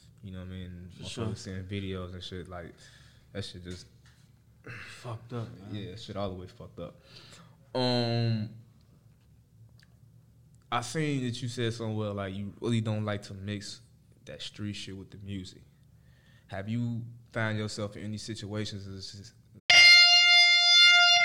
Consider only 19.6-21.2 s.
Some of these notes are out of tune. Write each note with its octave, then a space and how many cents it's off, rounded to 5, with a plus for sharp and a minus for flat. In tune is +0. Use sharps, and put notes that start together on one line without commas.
F5 +10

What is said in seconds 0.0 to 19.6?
You know what I mean? For sure. Seeing videos and shit like that shit just Fucked up, man. yeah, shit all the way fucked up. Um, I seen that you said somewhere like you really don't like to mix that street shit with the music. Have you found yourself in any situations that's just